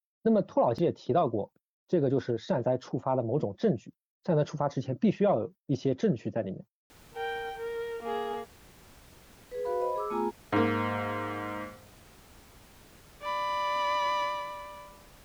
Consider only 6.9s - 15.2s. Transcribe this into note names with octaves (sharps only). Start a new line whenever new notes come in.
A#4 G5
A#4
A#3 G#4
G#4 B4
F#4 B4 F5 B5
C5 D#5 B5
G#4 D6 E6
A3 B3 F4 G#4 G#5 A#5
G#2 A#3
D5 B5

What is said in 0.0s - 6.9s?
那么托老基也提到过，这个就是善哉触发的某种证据，善哉触发之前必须要有一些证据在里面。